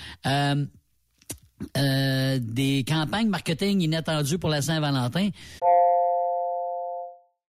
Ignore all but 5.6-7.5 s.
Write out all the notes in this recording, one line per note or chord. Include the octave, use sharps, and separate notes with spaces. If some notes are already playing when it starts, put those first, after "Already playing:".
C5 F5 A5